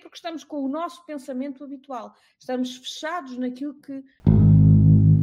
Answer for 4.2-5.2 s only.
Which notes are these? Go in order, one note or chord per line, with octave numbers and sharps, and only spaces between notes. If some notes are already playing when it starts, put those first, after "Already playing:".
G#1